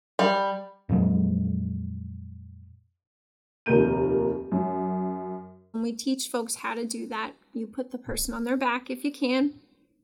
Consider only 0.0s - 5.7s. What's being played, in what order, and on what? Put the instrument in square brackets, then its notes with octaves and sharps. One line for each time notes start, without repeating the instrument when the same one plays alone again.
[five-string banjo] G3
[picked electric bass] F2 A#2 F#3 G#3
[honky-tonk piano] F1 D#2 A#2 A#4 G6 D#7
F#2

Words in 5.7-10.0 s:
And we teach folks how to do that. You put the person on their back if you can,